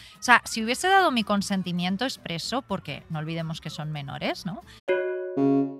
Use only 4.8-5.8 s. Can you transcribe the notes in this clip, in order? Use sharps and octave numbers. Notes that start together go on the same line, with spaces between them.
F#4 C#5 D#5
C#3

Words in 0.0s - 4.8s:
sea, si hubiese dado mi consentimiento expreso, porque no olvidemos que son menores, ¿no?